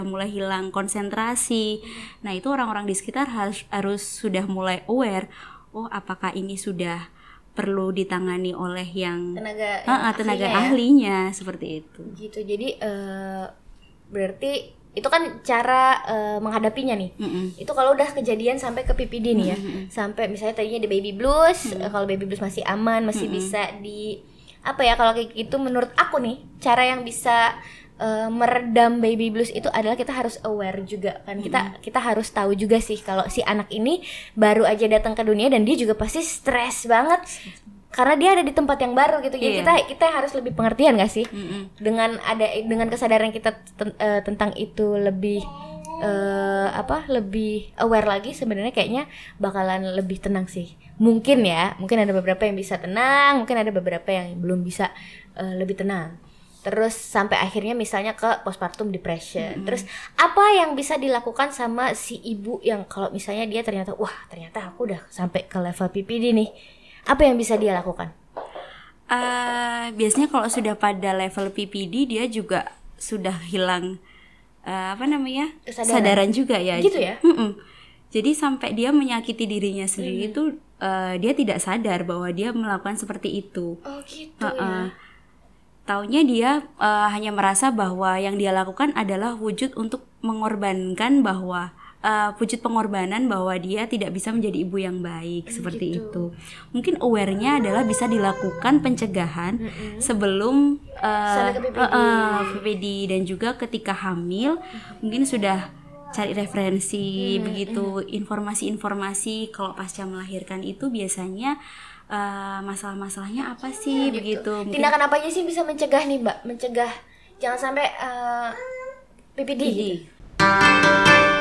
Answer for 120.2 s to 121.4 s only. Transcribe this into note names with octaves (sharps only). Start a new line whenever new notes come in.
G3
D4 A4 C5
G3
D4 A4 C5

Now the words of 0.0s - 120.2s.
mulai hilang konsentrasi. Nah itu orang-orang di sekitar harus harus sudah mulai aware, oh apakah ini sudah perlu ditangani oleh yang tenaga Ah, ah, tenaga ahlinya ya. ahlinya seperti itu. gitu jadi eh, berarti itu kan cara eh, menghadapinya nih Mm-mm. itu kalau udah kejadian sampai ke PPD nih ya sampai misalnya tadinya di baby blues eh, kalau baby blues masih aman masih bisa di apa ya kalau kayak gitu menurut aku nih cara yang bisa eh, meredam baby blues itu adalah kita harus aware juga kan. Kita kita harus tahu juga sih kalau si anak ini baru aja datang ke dunia dan dia juga pasti stres banget. Karena dia ada di tempat yang baru gitu. Jadi Iya. kita kita harus lebih pengertian gak sih? Mm-mm. dengan ada dengan kesadaran kita ten- eh, tentang itu lebih eh, apa lebih aware lagi sebenarnya kayaknya bakalan lebih tenang sih. Mungkin ya mungkin ada beberapa yang bisa tenang mungkin ada beberapa yang belum bisa eh, lebih tenang terus sampai akhirnya misalnya ke postpartum depression terus apa yang bisa dilakukan sama si ibu yang kalau misalnya dia ternyata wah ternyata aku udah sampai ke level PPD nih apa yang bisa dia lakukan Eh, biasanya kalau sudah pada level PPD dia juga sudah hilang eh, apa namanya Kesadaran. kesadaran juga ya. Gitu ya? Mm-mm. Jadi sampai dia menyakiti dirinya sendiri itu eh, dia tidak sadar bahwa dia melakukan seperti itu. oh gitu Heeh. Taunya dia eh, hanya merasa bahwa yang dia lakukan adalah wujud untuk mengorbankan bahwa eh, wujud pengorbanan bahwa dia tidak bisa menjadi ibu yang baik seperti gitu. itu. Mungkin awarenya adalah bisa dilakukan pencegahan sebelum eh, Sampai ke PPD. eh, PPD dan juga ketika hamil mungkin sudah cari referensi begitu informasi-informasi kalau pasca melahirkan itu biasanya uh, masalah-masalahnya apa sih Gitu. begitu. Tindakan apa aja sih bisa mencegah nih Mbak? Mencegah jangan sampai eh, PPD. Gitu.